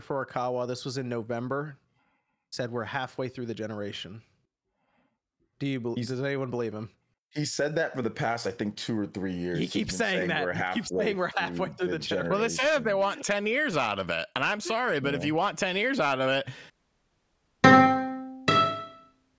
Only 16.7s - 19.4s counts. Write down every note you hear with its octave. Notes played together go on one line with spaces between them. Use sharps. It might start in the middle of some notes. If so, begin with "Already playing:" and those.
C4
E5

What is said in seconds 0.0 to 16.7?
Furukawa. This was in November. Said we're halfway through the generation. Do you believe? He's- Does anyone believe him? he said that for the past, I think, two or three years. He keeps been saying that. we're He keeps saying we're halfway through the generation. Well, they say that they want 10 years out of it. And I'm sorry, but if you want 10 years out of it,